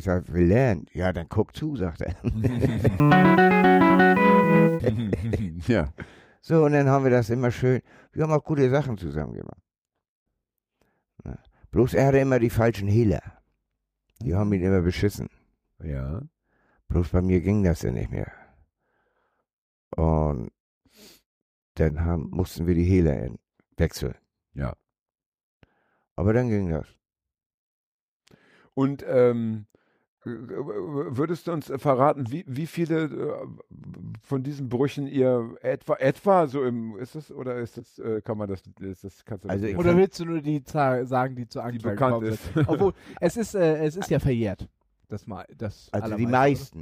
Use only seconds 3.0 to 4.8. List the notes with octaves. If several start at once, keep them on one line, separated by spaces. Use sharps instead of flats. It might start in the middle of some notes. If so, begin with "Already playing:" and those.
Already playing: D3
F#3 F#4
E4
F#3 F#4
G#4
C#4 F#4
E4
F#3
F#4
G#3 B4
E3